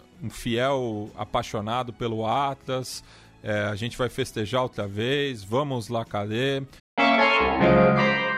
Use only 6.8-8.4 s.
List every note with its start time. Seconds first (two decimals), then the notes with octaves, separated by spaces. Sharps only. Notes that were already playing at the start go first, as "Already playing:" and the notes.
6.98 A#3 C#4 E5 C#6 D6 E7
7.18 A4 C#5 G#5 A#5 C6 F6
7.40 C2
7.59 C#2 C#3 F3 F#3 G#3 D7
7.96 C5 A#5 B5 D6 G6 C7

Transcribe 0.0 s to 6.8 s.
um, fiel apaixonado pelo Atlas. É, a gente vai festejar outra vez, vamos lá, cadê?